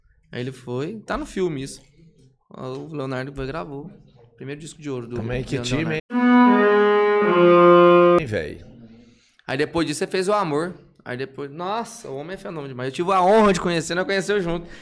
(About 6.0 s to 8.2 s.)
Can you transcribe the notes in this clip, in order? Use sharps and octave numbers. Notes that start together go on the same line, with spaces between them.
B3
G#3
F3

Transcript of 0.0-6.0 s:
Aí ele foi. Tá no filme isso. O Leonardo gravou. Primeiro disco de ouro do Também que time, Leonardo.